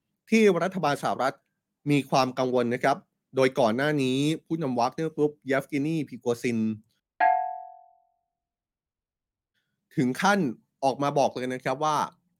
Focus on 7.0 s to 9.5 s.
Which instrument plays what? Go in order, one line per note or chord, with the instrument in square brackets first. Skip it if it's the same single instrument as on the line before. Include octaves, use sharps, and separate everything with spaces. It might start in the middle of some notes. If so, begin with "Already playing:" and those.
[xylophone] F5 F#5 A5 G#6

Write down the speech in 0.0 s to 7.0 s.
ที่รัฐบาลสหรัฐมีความกังวลนะครับโดยก่อนหน้านี้ผู้นำวากเนอร์กรุ๊ปเยฟกินีพริโกซิน